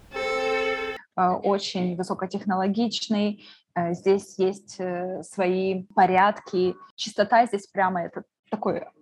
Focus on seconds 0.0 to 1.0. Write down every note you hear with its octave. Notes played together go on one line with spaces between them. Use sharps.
C4 A4